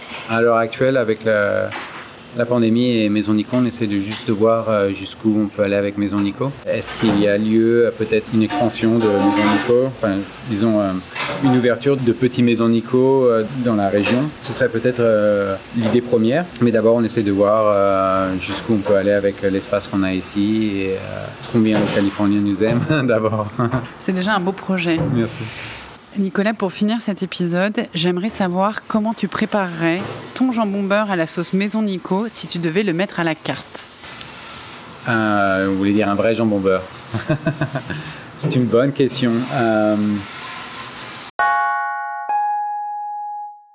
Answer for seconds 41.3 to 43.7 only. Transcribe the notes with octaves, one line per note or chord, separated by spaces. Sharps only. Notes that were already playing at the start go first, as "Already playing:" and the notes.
F5 G#5 C#6 F#6 A#6
G#5